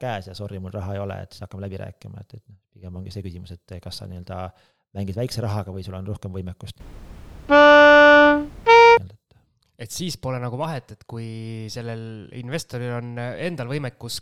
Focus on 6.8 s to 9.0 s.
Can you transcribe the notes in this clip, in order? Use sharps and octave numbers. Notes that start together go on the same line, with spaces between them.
D4
A#4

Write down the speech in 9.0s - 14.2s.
nii-öelda, et. et siis pole nagu vahet, et kui sellel investoril on endal võimekus